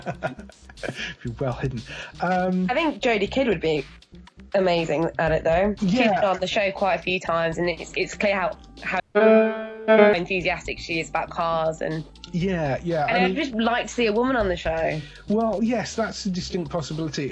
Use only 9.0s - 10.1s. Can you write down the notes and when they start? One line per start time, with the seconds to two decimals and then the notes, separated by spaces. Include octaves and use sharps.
9.15 G#3
9.20 A3
9.88 A3
9.98 G#3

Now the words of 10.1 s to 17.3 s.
enthusiastic she is about cars, and yeah, yeah. and I mean, would just like to see a woman on the show. well, yes, that's a distinct possibility.